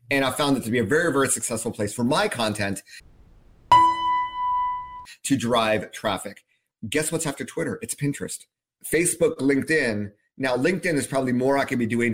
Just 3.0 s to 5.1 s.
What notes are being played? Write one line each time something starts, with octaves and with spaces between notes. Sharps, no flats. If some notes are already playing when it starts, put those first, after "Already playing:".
B5